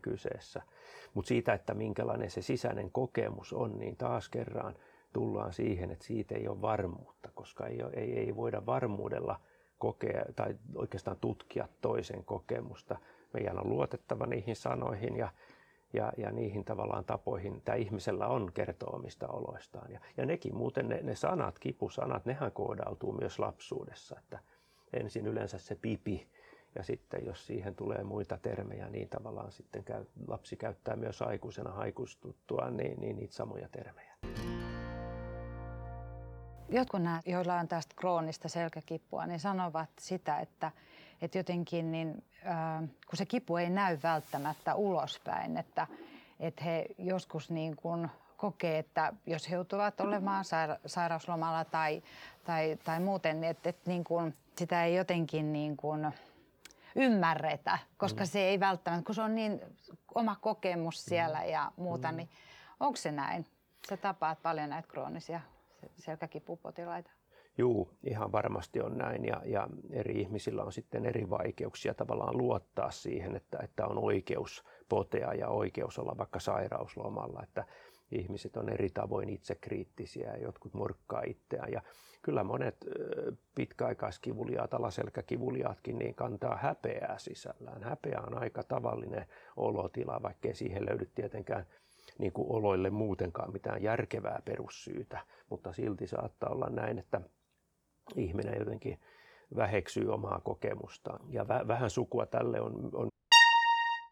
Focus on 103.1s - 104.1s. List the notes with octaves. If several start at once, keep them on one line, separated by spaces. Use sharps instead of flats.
A#5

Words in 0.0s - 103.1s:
kyseessä. Mutta siitä, että minkälainen se sisäinen kokemus on, niin taas kerran tullaan siihen, että siitä ei ole varmuutta, koska ei, ole, ei, ei voida varmuudella kokea tai oikeastaan tutkia toisen kokemusta. Meidän on luotettava niihin sanoihin ja ja, ja niihin tavallaan tapoihin tämä ihmisellä on kertoa omista oloistaan. Ja, ja nekin muuten, ne, ne sanat, kipusanat, nehän koodautuu myös lapsuudessa. Että ensin yleensä se pipi ja sitten jos siihen tulee muita termejä, niin tavallaan sitten käy, lapsi käyttää myös aikuisena haikustuttua niin, niin niitä samoja termejä. Jotkut nämä, joilla on tästä kroonista selkäkipua, niin sanovat sitä, että, että jotenkin niin, äh, kun se kipu ei näy välttämättä ulospäin, että, että he joskus niin kuin kokee, että jos he joutuvat olemaan saira- sairauslomalla tai, tai, tai muuten, niin että, että niin kuin sitä ei jotenkin niin kuin ymmärretä, koska mm. se ei välttämättä, kun se on niin oma kokemus siellä mm. ja muuta, mm. niin onko se näin? Sä tapaat paljon näitä kroonisia selkäkipupotilaita? Juu, ihan varmasti on näin ja, ja eri ihmisillä on sitten eri vaikeuksia tavallaan luottaa siihen, että, että on oikeus potea ja oikeus olla vaikka sairauslomalla, että ihmiset on eri tavoin itsekriittisiä ja jotkut morkkaa itseään ja kyllä monet pitkäaikaiskivuliaat, alaselkäkivuliaatkin niin kantaa häpeää sisällään. Häpeä on aika tavallinen olotila, vaikkei siihen löydy tietenkään niin kuin oloille muutenkaan mitään järkevää perussyytä, mutta silti saattaa olla näin, että ihminen jotenkin väheksyy omaa kokemustaan. Ja vähän sukua tälle on, on